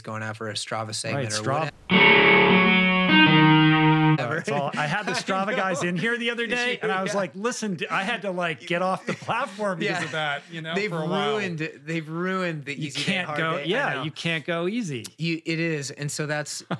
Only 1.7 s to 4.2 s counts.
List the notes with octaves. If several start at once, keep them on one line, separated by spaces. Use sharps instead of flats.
F#3 A3
F#3
D#4
D#3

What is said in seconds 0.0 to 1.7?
going out for a Strava segment Right, or Strava.